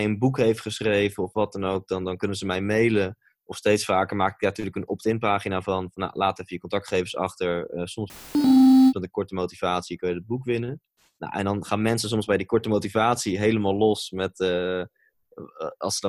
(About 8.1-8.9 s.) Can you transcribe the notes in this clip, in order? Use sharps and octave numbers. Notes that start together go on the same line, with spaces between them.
D4
C4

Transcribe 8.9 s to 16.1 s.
met een korte motivatie kun je het boek winnen. Nou, en dan gaan mensen soms bij die korte motivatie helemaal los met als ze dan